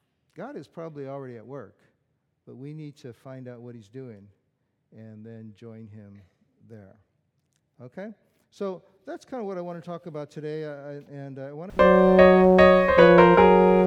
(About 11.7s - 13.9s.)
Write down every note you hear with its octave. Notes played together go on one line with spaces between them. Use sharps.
F#3 C5 D5
C#5 D#5
C#5 D#5
C5
F3 B4 C#5
A#4 C5
F#3 G#4 A#4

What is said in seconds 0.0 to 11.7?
God is probably already at work, but we need to find out what He's doing and then join Him there. Okay? So that's kind of what I want to talk about today, uh, and I want